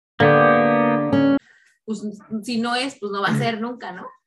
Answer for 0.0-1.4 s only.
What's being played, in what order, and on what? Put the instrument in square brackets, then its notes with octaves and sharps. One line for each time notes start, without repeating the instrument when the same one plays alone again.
[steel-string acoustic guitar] D3 [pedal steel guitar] A#3 B3 G4
[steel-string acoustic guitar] C#4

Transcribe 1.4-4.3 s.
pues si no es, pues no va a ser nunca, ¿no?